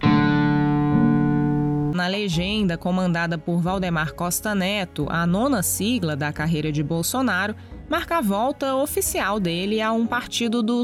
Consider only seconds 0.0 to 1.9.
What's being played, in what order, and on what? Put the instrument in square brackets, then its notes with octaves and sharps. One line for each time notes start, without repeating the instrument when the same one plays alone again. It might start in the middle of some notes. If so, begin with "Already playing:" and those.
[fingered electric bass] A1 A2 F#3 A3 [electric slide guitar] D3
[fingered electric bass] A2 F#3 A#3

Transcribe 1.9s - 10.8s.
na legenda, comandada por Valdemar Costa Neto, a nona sigla da carreira de Bolsonaro, marca a volta oficial dele a um partido do